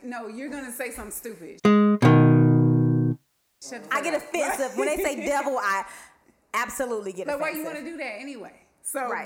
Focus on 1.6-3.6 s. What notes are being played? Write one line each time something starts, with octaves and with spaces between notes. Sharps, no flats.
G#3
B2 D#3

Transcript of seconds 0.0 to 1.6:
No, you're gonna say something stupid.